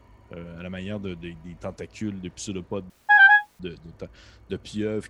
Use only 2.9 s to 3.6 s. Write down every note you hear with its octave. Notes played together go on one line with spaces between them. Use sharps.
G#5
G5
G#5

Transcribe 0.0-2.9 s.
euh, à la manière de, de- des tentacules de pseudopodes